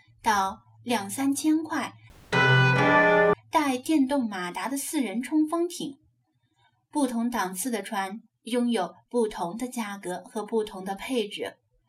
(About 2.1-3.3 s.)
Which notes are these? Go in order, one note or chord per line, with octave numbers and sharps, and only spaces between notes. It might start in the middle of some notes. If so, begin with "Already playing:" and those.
C3 F3 B4
G3 G#3 D4